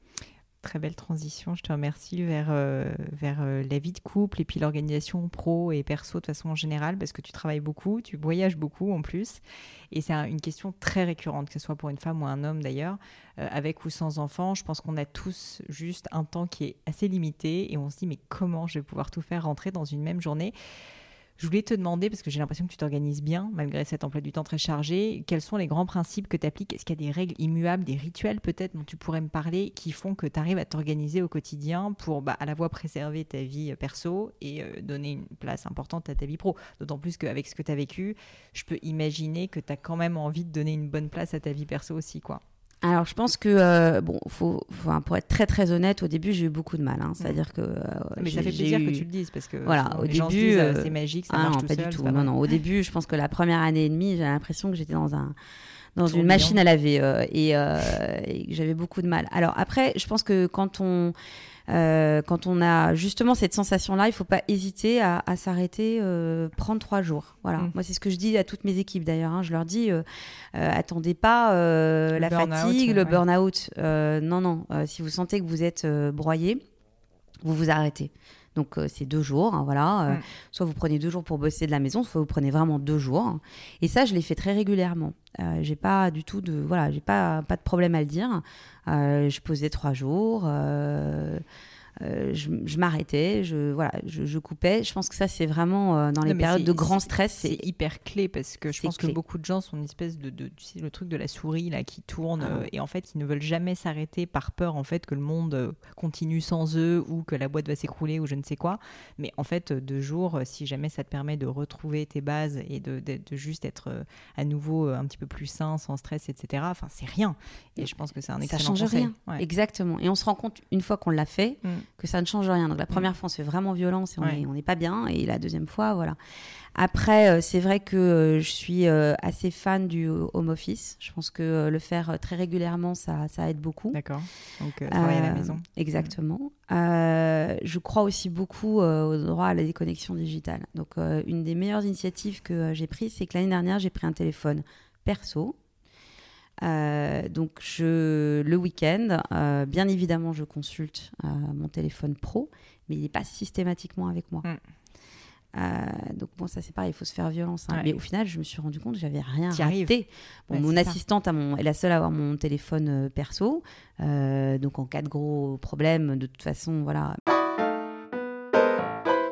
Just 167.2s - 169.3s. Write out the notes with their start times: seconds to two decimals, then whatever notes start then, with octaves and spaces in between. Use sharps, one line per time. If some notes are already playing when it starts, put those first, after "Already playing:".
167.27 E4 F#4 D5 B5 C#6 D#6
167.58 A3 D#4 F5
168.12 B3
168.53 G#3 B3 A4 A#4 C5 D#5
168.78 A1
169.05 E4 B4 C5 B5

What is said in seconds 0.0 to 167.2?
Très belle transition, je te remercie vers, euh, vers euh, la vie de couple et puis l'organisation pro et perso de façon générale parce que tu travailles beaucoup, tu voyages beaucoup en plus. Et c'est une question très récurrente, que ce soit pour une femme ou un homme d'ailleurs, euh, avec ou sans enfant. Je pense qu'on a tous juste un temps qui est assez limité et on se dit mais comment je vais pouvoir tout faire rentrer dans une même journée? Je voulais te demander, parce que j'ai l'impression que tu t'organises bien, malgré cet emploi du temps très chargé, quels sont les grands principes que tu appliques Est-ce qu'il y a des règles immuables, des rituels peut-être dont tu pourrais me parler qui font que tu arrives à t'organiser au quotidien pour bah, à la fois préserver ta vie euh, perso et euh, donner une place importante à ta vie pro? D'autant plus qu'avec ce que tu as vécu, je peux imaginer que tu as quand même envie de donner une bonne place à ta vie perso aussi. quoi. Alors, je pense que, euh, bon, faut, enfin, pour être très très honnête, au début, j'ai eu beaucoup de mal. Hein. C'est-à-dire que. euh, Mais ça fait plaisir eu- que tu le dises parce que Voilà, au les début, euh, c'est magique, ça Ah marche non, tout pas seul, du tout. pas Non, non. Au début, je pense que la première année et demie, j'ai l'impression que j'étais dans un dans Tourbillon. une machine à laver euh, et, euh, et j'avais beaucoup de mal. Alors après, je pense que quand on euh, quand on a justement cette sensation-là, il faut pas hésiter à, à s'arrêter, euh, prendre trois jours. Voilà. Mm. Moi, c'est ce que je dis à toutes mes équipes d'ailleurs. hein. Je leur dis, euh, attendez pas la fatigue, le ouais. burn-out. Non, non. Si vous sentez que vous êtes broyé, vous vous arrêtez. Donc euh, c'est deux jours, hein, voilà. Euh, Mm. Soit vous prenez deux jours pour bosser de la maison, soit vous prenez vraiment deux jours. Et ça, je l'ai fait très régulièrement. Euh, j'ai pas du tout de, voilà, j'ai pas pas de problème à le dire. Euh, je posais trois jours. Euh, je, je m'arrêtais, je voilà, je, je coupais. Je pense que ça c'est vraiment euh, dans les Non, périodes de grand stress, C'est hyper clé parce que je pense clé. que beaucoup de gens sont une espèce de, de tu sais, le truc de la souris là qui tourne Ah. euh, et en fait qui ne veulent jamais s'arrêter par peur en fait que le monde continue sans eux ou que la boîte va s'écrouler ou je ne sais quoi. Mais en fait deux jours, si jamais ça te permet de retrouver tes bases et de, de, de juste être à nouveau un petit peu plus sain, sans stress, etc. Enfin c'est rien. Et je pense que c'est un ça excellent change conseil. rien. Ouais. Exactement. Et on se rend compte une fois qu'on l'a fait Mm. Que ça ne change rien. Donc la première fois, on se fait vraiment violence et on Ouais. n'est pas bien. Et la deuxième fois, voilà. Après, euh, c'est vrai que euh, je suis euh, assez fan du home office. Je pense que le faire très régulièrement, ça, ça aide beaucoup. D'accord. Donc euh, travailler à la maison. Exactement. Euh, je crois aussi beaucoup au droit à la déconnexion digitale. Donc, euh, une des meilleures initiatives que j'ai prises, c'est que l'année dernière, j'ai pris un téléphone perso. Euh, donc, je, le week-end, euh, bien évidemment, je consulte euh, mon téléphone pro, mais il n'est pas systématiquement avec moi. Mm. Euh, donc bon, ça c'est pareil, il faut se faire violence. hein. Ouais. Mais au final, je me suis rendu compte que j'avais rien raté. Bon, Ouais, mon assistante mon, est la seule à avoir mon téléphone perso. Donc en cas de gros problème, de toute façon, voilà.